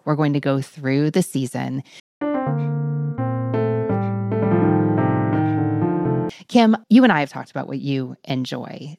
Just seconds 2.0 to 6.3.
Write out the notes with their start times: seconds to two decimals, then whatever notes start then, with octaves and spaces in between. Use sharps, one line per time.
2.21 D4
2.34 C4
2.46 D3 A#3
3.18 A#2 C4
3.54 A3
3.89 A2 G3
4.32 A3
4.42 G3
4.51 F3
4.61 D#3
4.98 C3
5.33 D#3
5.57 D3
5.81 F3
6.05 C3 A3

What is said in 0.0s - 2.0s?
We're going to go through the season.